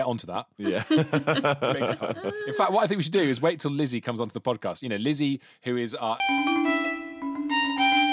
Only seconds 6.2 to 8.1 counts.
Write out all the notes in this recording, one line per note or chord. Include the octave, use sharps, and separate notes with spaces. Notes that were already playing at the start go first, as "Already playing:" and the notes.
Already playing: G5
C#4
D4
E4
D4
C#4 E5
C#4
D4
C#4 A#5
C#4
C#4 G5
D4